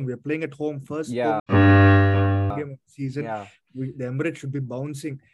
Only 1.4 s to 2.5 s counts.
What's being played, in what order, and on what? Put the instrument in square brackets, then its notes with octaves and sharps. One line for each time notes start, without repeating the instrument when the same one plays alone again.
[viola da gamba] G2